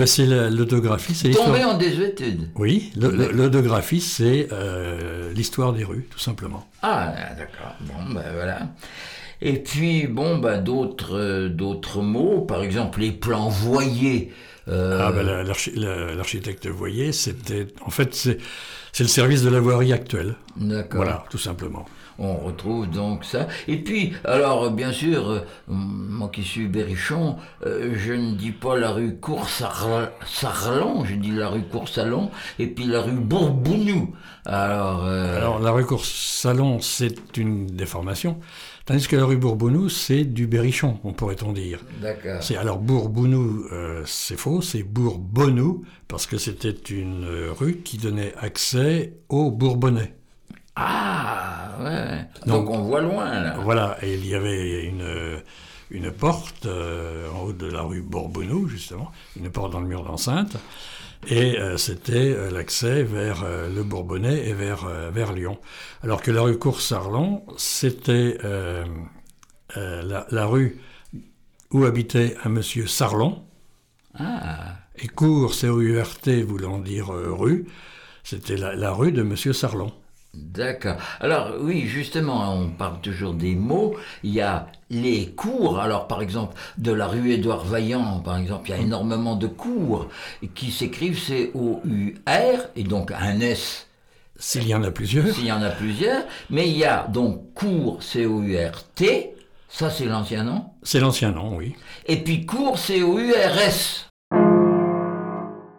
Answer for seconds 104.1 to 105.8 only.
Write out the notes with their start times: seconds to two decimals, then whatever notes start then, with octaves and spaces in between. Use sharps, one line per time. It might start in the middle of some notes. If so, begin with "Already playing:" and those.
104.31 G#1 F3 G#3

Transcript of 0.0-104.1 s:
Bah, c'est l'autographie. c'est Tombé en désuétude Oui, l'autographie, c'est euh, l'histoire des rues, tout simplement. Ah, d'accord. Bon, ben voilà. Et puis, bon, bah, d'autres, d'autres mots, par exemple les plans voyés Euh, Ah, ben, la- l'archi- la- l'architecte Voyer, c'était. En fait, c'est c'est le service de la voirie actuelle. D'accord. Voilà, tout simplement. On retrouve donc ça. Et puis, alors, bien sûr, euh, moi qui suis berrichon, euh, je ne dis pas la rue Cours-Sarlon, je dis la rue Cours-Salon, et puis la rue Bourbounou. Alors, euh, Alors, la rue Cours-Salon, c'est une déformation, tandis que la rue Bourbounou, c'est du berrichon, on pourrait-on dire. d'accord. C'est alors Bourbounou, euh, c'est faux, c'est Bourbonnou, parce que c'était une rue qui donnait accès aux Bourbonnais. Ah, ouais. Donc, Donc- on voit loin, là. Voilà, et il y avait une, une porte euh, en haut de la rue Bourbonnou, justement, une porte dans le mur d'enceinte, et euh, c'était euh, l'accès vers euh, le Bourbonnais et vers, euh, vers Lyon. Alors que la rue Cours-Sarlon, c'était euh, euh, la, la rue où habitait un monsieur Sarlon, Ah, et Cours, C-O-U-R-T, voulant dire rue, c'était la, la rue de monsieur Sarlon. D'accord. Alors oui, justement, on parle toujours des mots. Il y a les cours. Alors par exemple, de la rue Édouard Vaillant, par exemple, il y a énormément de cours qui s'écrivent C-O-U-R et donc un S S'il y en a plusieurs. s'il y en a plusieurs. Mais il y a donc cours C-O-U-R-T. Ça c'est l'ancien nom? C'est l'ancien nom, oui. Et puis cours C-O-U-R-S.